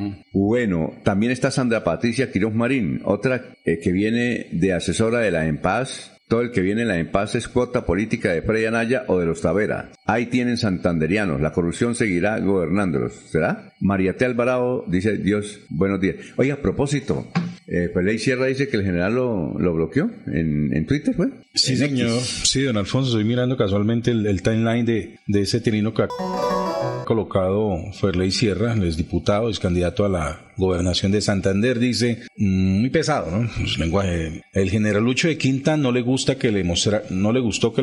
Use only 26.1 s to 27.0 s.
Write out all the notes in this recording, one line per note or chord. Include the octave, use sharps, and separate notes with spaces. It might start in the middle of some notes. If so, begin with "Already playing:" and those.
Already playing: B4
F#3
B3 D4
B4
F#3 C#5
C#4 E4
B2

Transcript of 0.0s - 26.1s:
Bueno, también está Sandra Patricia Quiroz Marín, otra eh, que viene de asesora de la EMPAS. Todo el que viene en la EMPAS es cuota política de Freya Anaya o de los Tavera. Ahí tienen santanderianos. La corrupción seguirá gobernándolos. ¿Será? María T. Alvarado dice, Dios, buenos días. Oye, a propósito, eh, Peley Sierra dice que el general lo, lo bloqueó en, en Twitter, ¿fue? Sí, En señor. X. Sí, don Alfonso, estoy mirando casualmente el, el timeline de, de ese trino que ha